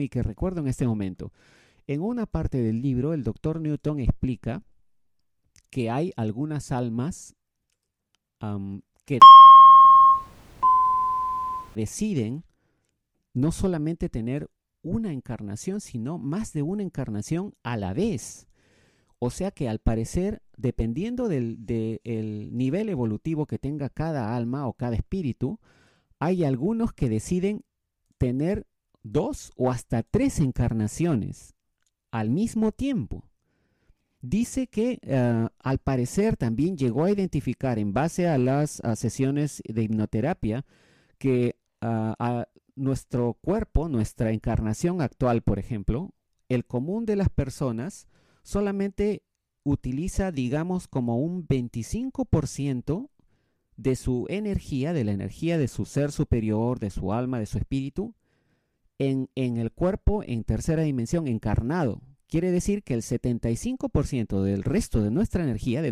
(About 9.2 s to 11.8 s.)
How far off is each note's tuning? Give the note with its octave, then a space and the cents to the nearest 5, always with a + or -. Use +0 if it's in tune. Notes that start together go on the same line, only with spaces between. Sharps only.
C6 +45
C6 -35